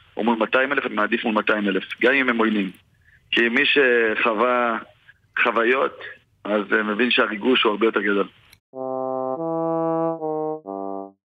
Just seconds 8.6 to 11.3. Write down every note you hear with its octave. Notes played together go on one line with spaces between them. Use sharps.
C3
E3
D#3
G2